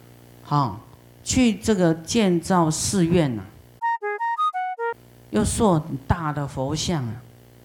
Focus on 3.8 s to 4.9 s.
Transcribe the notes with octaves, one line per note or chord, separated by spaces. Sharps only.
A#5
G#4
A#5
D#6
F#5
A#4